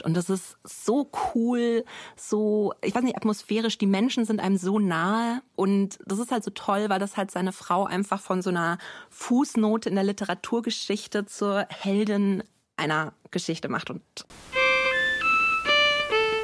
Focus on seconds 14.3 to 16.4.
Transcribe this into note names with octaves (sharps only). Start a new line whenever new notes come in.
C5 D6
A6
E6
D5
A4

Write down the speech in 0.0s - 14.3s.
Und das ist so cool, so, ich weiß nicht, atmosphärisch. Die Menschen sind einem so nahe und das ist halt so toll, weil das halt seine Frau einfach von so einer Fußnote in der Literaturgeschichte zur Heldin einer Geschichte macht und